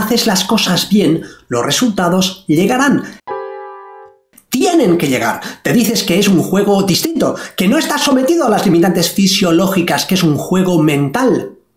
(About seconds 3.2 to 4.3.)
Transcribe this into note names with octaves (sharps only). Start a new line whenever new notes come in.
G4 A4 C5 G#5 B5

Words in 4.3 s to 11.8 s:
Tienen que llegar. Te dices que es un juego distinto, que no estás sometido a las limitantes fisiológicas, que es un juego mental.